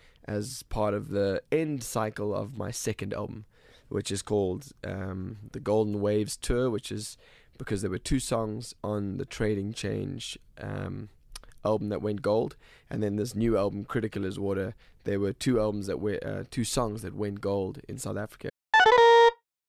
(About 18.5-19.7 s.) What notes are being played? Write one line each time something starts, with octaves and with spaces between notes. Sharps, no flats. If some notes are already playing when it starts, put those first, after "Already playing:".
A5
F#5
A4
B4
A#4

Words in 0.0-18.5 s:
as part of the end cycle of my second album, which is called um, the Golden Waves Tour, which is because there were two songs on the Trading Change um, album that went gold, and then this new album, Critical as Water. There were two albums that were uh, two songs that went gold in South Africa,